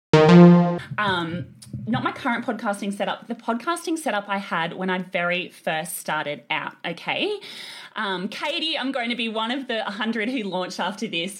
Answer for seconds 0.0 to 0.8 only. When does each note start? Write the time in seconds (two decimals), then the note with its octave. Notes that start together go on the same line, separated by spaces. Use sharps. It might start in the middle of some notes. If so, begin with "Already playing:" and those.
0.13 D#3
0.29 F3